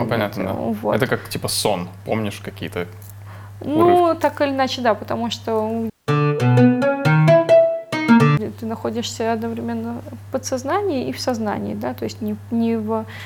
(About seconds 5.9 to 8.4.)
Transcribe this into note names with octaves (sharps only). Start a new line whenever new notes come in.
D3
B2
B3
C#4
D#3
E4
E5
D#4
A#3
D3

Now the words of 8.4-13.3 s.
ты находишься одновременно в подсознании и в сознании, да, то есть не, не, в,